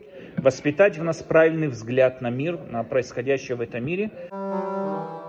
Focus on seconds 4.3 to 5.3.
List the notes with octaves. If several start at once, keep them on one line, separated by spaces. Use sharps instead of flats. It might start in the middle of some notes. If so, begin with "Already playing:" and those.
Already playing: G3
F#3
G3
D#3
E3